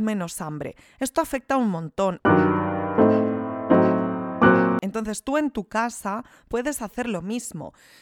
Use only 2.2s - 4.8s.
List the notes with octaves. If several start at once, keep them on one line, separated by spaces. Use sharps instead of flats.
G2 D#3 F#3 D6 F#6
A2 A3 C4 D#4
A2 F#3 C4 D#4
A#2 F#3 C4 D6 F#6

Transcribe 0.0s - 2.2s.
menos hambre. Esto afecta un montón.